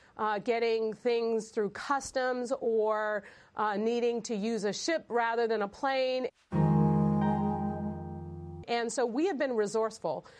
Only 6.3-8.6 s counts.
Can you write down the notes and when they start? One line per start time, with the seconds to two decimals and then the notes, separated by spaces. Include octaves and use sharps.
6.52 F2 D#3 G#3 A#4
7.21 G5 A#5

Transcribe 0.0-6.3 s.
uh, getting things through customs or uh, needing to use a ship rather than a plane.